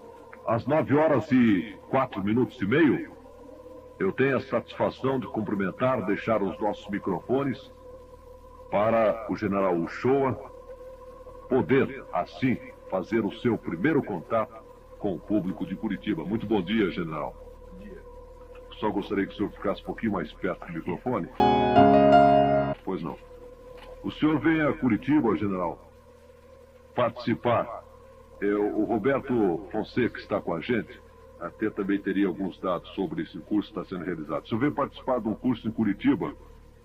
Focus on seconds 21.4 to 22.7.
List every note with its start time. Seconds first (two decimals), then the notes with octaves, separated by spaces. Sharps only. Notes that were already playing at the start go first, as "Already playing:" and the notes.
Already playing: C#2 B2 G#3 C#4 F#5 G#5
21.76 C#2 C#3 G#3 F5
21.93 D#5
22.12 F5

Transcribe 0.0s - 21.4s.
Às nove horas e quatro minutos e meio, eu tenho a satisfação de cumprimentar, deixar os nossos microfones para o general Uchoa poder, assim, fazer o seu primeiro contato com o público de Curitiba. Muito bom dia, general. Só gostaria que o senhor ficasse um pouquinho mais perto do microfone.